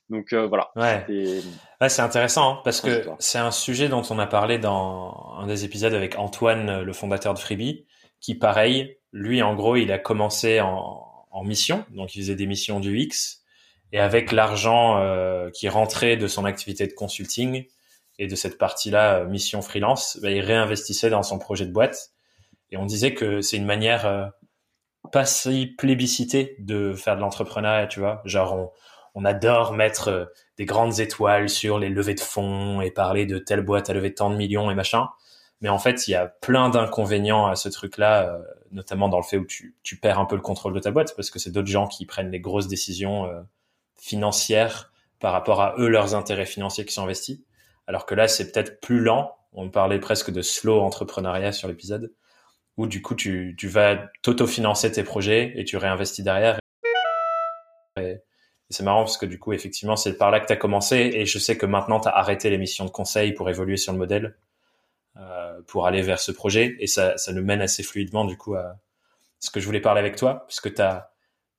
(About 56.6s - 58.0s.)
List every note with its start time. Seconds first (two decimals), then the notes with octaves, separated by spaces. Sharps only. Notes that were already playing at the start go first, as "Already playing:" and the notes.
56.84 A#4
56.94 F#5
57.04 E5